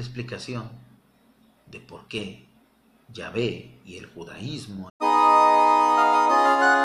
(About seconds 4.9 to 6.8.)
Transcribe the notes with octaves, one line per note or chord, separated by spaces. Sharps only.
B3 D#4 G#4 D#5 D#6
F5 F6
D#5 D#6
C#4 F4 G#4 D#5 D#6
F5 F6
F#5 F#6